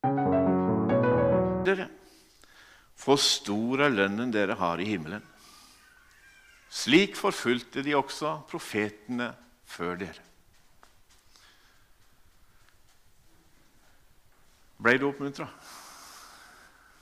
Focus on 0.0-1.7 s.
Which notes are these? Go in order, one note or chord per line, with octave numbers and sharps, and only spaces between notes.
C#3 G5
F#5
F#2
E5
F#3
A2
B2 C#5
B4
E2
C#5
F#3